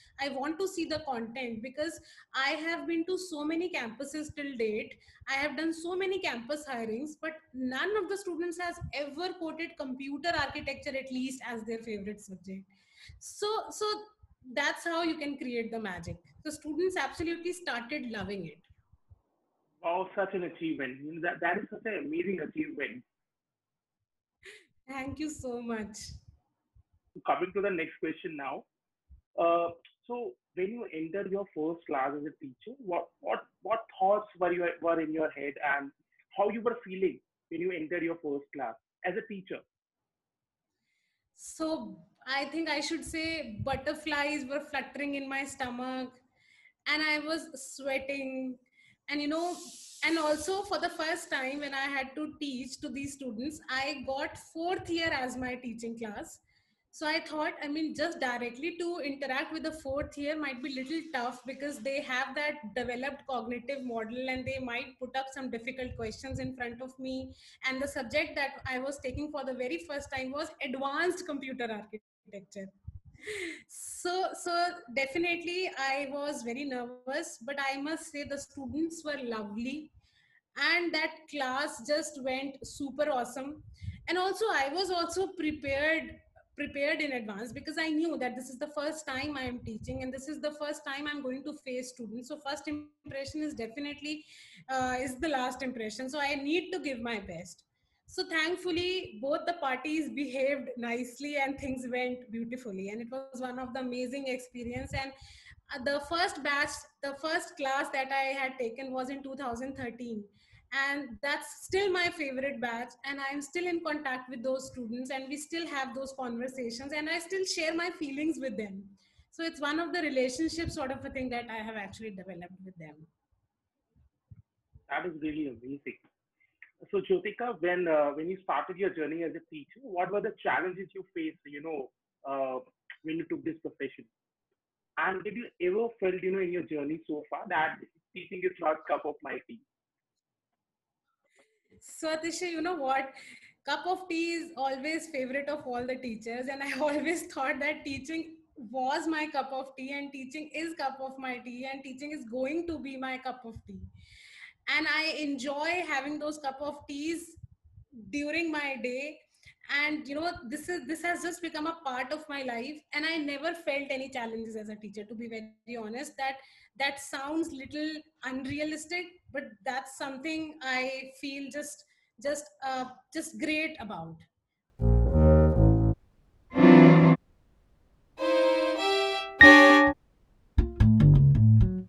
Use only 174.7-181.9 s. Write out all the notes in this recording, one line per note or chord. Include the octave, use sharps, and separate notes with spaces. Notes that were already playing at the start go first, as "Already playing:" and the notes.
A#1
D#2
A1
E3 F#3 C4 D4 F4
D#4 E4 C5
G4 E5
D4 G4 C#5 G#5 A#6
F4
A2
G1
C#2
A2
F#3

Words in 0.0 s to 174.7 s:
I want to see the content because i have been to so many campuses till date. I have done so many campus hirings but none of the students has ever quoted computer architecture at least as their favorite subject. So so that's how you can create the magic. The students absolutely started loving it wow such an achievement. You know, that, that is such an amazing achievement. Thank you so much. Coming to the next question now. Uh, so when you entered your first class as a teacher what what what thoughts were you were in your head and how you were feeling when you entered your first class as a teacher? So I think I should say butterflies were fluttering in my stomach and I was sweating. And you know, and also for the first time when I had to teach to these students, I got fourth year as my teaching class. So i thought i mean just directly to interact with the fourth year might be little tough because they have that developed cognitive model and they might put up some difficult questions in front of me. And the subject that i was taking for the very first time was advanced computer architecture so so definitely i was very nervous but i must say the students were lovely and that class just went super awesome and also i was also prepared prepared in advance because I knew that this is the first time I am teaching and this is the first time I'm going to face students. So first impression is definitely uh, is the last impression. So I need to give my best. So thankfully, both the parties behaved nicely and things went beautifully. And it was one of the amazing experience. And uh, the first batch, the first class that I had taken was in 2013 and that's still my favorite batch. And i'm still in contact with those students. And we still have those conversations. And i still share my feelings with them. So it's one of the relationship sort of a thing that i have actually developed with them. That is really amazing so jyotika when uh, when you started your journey as a teacher what were the challenges you faced you know uh, when you took this profession and did you ever felt you know in your journey so far that teaching is not cup of my tea so Atishay, you know what? Cup of tea is always favorite of all the teachers, and I always thought that teaching was my cup of tea, and teaching is cup of my tea, and teaching is going to be my cup of tea. And I enjoy having those cup of teas during my day. And you know this is this has just become a part of my life. And i never felt any challenges as a teacher to be very honest. That that sounds little unrealistic but that's something i feel just just uh, just great about.